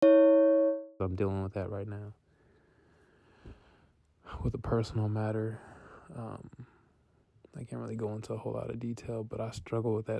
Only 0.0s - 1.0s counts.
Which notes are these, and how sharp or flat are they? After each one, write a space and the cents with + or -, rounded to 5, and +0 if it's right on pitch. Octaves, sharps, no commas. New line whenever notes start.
E4 -35 C#5 +0